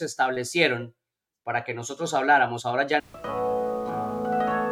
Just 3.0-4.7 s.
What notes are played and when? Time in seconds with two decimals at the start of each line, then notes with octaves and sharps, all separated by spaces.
3.14 E5
3.24 A2 F#3 C#4 B4 D#5
3.86 A2 E3 G#3 B3
4.25 F#5
4.32 E5
4.40 D#5
4.47 E3 B3 A4 C#5